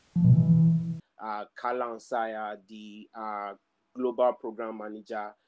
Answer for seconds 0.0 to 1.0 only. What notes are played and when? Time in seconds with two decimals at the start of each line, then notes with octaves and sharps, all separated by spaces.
0.16 F3
0.24 B2
0.33 E3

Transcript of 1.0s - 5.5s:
uh, Ansaya, the uh, global program manager,